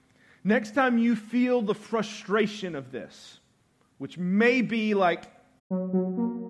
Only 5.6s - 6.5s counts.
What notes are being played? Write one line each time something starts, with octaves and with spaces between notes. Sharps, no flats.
F#3
F#3
A#3